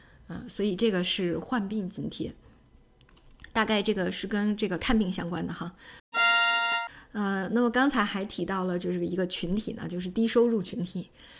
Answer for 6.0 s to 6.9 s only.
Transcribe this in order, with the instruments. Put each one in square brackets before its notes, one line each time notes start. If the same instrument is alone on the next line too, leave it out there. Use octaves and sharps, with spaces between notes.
[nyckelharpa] F5 A#5